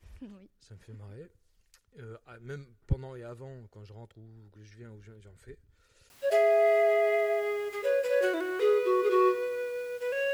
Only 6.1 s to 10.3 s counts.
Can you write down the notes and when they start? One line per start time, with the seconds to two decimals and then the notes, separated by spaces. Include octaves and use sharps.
6.22 C#5
6.31 G#4 E5
7.72 G#4
7.83 B4 C#5
8.03 B4
8.09 C#5
8.22 F#4
8.34 E4
8.41 F#4
8.60 G#4 B4
8.85 F#4
9.03 G#4
9.11 F#4
10.00 B4
10.12 C#5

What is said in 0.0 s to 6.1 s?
oui. Ça me fait marrer. Euh, ah, même pendant et avant, quand je rentre ou que je viens ou je- j'en fais.